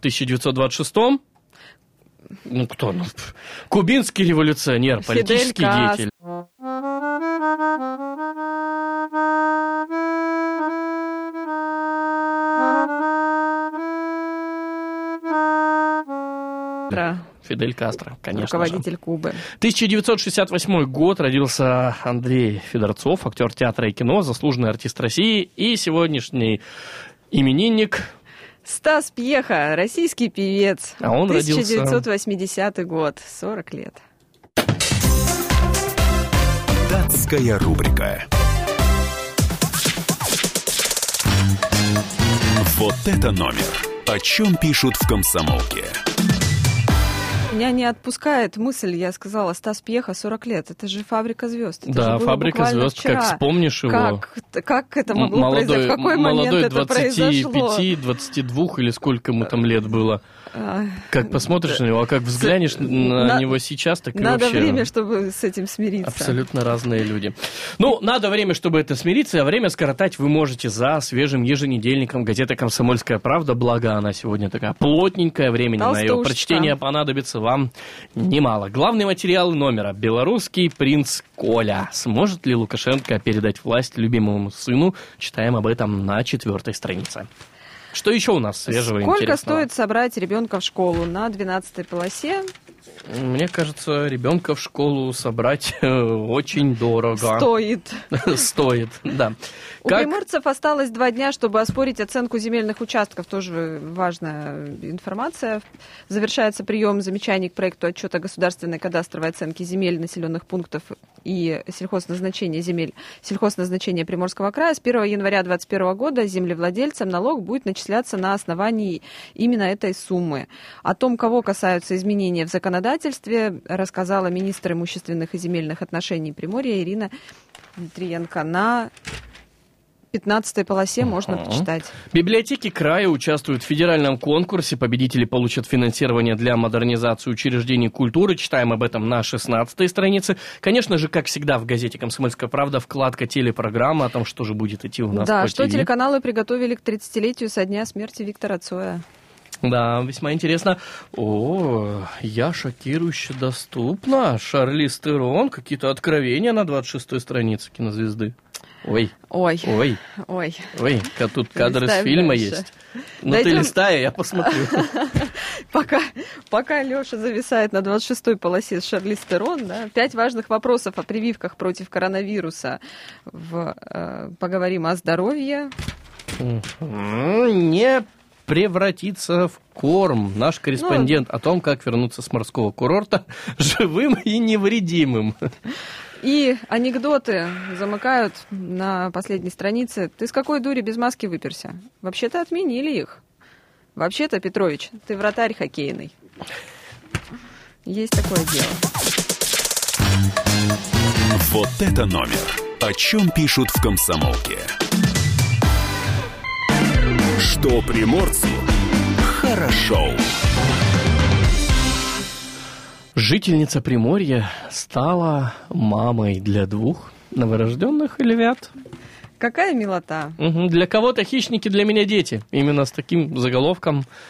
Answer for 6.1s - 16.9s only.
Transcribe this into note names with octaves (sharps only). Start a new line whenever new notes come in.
F3
C4
C#4
D4
E4
D#4
D#4
C4
C#4
D#4
D#4
D#4
E4
D#4
E4
E4
D#4
C4
C#4
D4
D#4
D#4
E4
E4
D#4
C#4